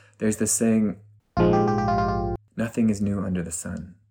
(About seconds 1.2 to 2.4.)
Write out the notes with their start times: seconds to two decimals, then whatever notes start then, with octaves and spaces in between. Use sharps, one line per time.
1.37 A#1 G#2 F3 G#3 F4
1.53 G4
1.68 G4
1.78 G4
1.88 F4
1.98 F4
2.08 F4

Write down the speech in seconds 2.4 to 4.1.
nothing is new under the sun.